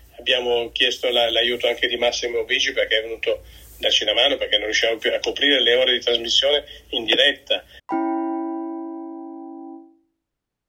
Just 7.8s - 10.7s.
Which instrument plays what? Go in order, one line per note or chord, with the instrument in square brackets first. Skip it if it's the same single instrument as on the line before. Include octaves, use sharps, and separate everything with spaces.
[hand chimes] C#4 E4 G5 B5